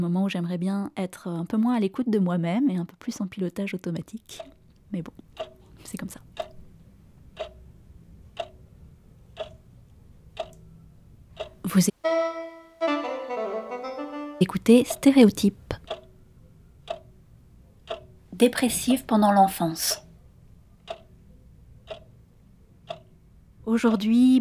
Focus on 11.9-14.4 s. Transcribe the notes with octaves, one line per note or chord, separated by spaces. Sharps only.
E4
E4
D4
B3
C4
B3
A3
G3
A3
B3
C4
D4
D4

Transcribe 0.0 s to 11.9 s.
moments où j'aimerais bien être un peu moins à l'écoute de moi-même et un peu plus en pilotage automatique. Mais bon, c'est comme ça. Vous